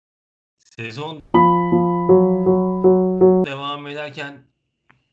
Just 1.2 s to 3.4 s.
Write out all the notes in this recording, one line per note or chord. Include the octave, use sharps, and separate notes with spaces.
F3 B5
F3
F#3
F#3
F#3
F#3